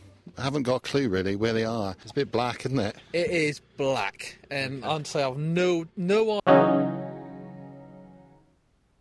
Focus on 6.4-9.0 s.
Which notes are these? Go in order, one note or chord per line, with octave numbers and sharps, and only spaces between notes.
C#3 E3 F#3 C#4 D#4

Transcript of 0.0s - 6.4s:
haven't got a clue really where they are. It's a bit black, isn't it? It is black, and I'd say I've no no